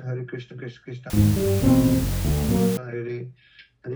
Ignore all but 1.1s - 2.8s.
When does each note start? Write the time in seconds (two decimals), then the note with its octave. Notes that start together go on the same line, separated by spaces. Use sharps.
1.13 D#2 G#2
1.36 G2 G3
1.60 D#1 A1 B2 C4
1.96 F#1
2.25 D2
2.48 A#2 F#3 A#3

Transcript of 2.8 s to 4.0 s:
हरे हरे। हरे